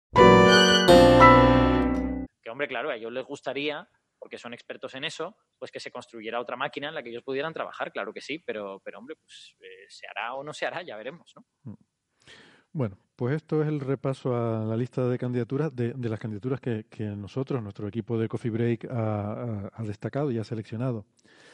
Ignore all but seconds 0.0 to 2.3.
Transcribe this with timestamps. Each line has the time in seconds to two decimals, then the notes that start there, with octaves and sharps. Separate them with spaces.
0.16 A1 A#2 F#3 A#3 B4 D5 B5
0.48 G#4 F#6 G6
0.88 B1 B2 F3 C4 D4
1.20 B5 E6 B6